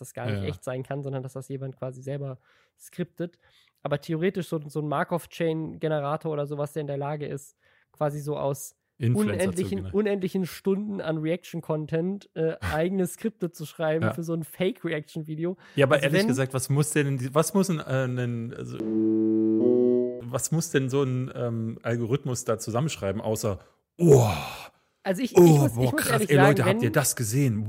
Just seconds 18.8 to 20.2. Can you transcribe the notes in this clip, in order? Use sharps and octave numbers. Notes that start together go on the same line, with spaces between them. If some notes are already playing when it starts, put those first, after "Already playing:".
Already playing: A2
B2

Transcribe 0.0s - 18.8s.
das gar nicht echt sein kann, sondern dass das jemand quasi selber skriptet. Aber theoretisch so, so ein Markov-Chain-Generator oder sowas, der in der Lage ist, quasi so aus unendlichen, unendlichen Stunden an Reaction-Content äh, eigene Skripte zu schreiben ja. für so ein Fake-Reaction-Video. Ja, aber also ehrlich wenn, gesagt, was muss denn, was muss ein, äh, ein also